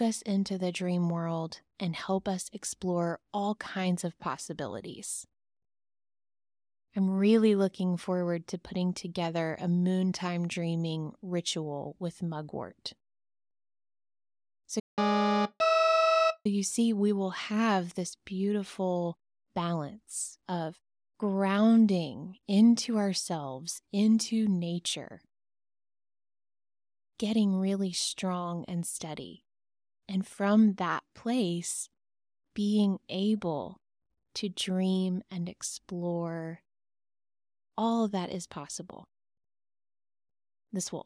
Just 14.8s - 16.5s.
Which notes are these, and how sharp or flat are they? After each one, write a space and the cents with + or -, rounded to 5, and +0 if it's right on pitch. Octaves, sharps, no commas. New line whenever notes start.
G#3 +0 D5 +15
E5 -30 E6 +0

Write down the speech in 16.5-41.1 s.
you see, we will have this beautiful balance of grounding into ourselves, into nature, getting really strong and steady and from that place, being able to dream and explore all that is possible. This will